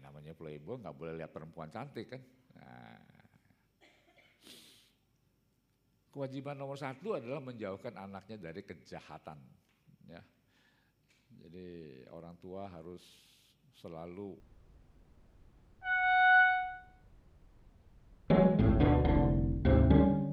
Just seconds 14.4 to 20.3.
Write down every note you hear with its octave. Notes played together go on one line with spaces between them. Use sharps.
F#5
E3 F#3 G#3
D1 G#1 A2
D2 B2 D3
F1 C2 D3
D2 G#2 C3
D3 G3 C#4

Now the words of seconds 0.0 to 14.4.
namanya playboy nggak boleh lihat perempuan cantik kan. Nah, kewajiban nomor satu adalah menjauhkan anaknya dari kejahatan. Ya. Jadi orang tua harus selalu